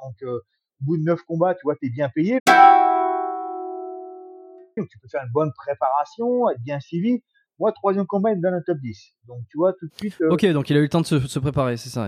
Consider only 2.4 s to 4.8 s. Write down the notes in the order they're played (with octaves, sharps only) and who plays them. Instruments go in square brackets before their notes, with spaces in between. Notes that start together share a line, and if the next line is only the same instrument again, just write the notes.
[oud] E4 F#4 G4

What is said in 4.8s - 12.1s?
Donc, tu peux faire une bonne préparation, être bien suivi. Moi, troisième combat, il me donne un top 10. Donc, tu vois, tout de suite. euh, Ok, donc il a eu le temps de se, se préparer, c'est ça.